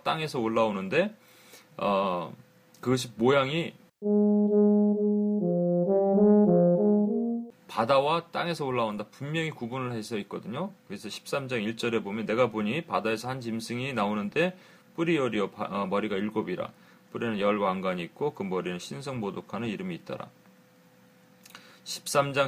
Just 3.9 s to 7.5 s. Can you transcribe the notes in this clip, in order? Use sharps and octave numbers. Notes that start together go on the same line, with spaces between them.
G#3
G#3
G#3
F3
G3
G#3
F3
G#3
A#3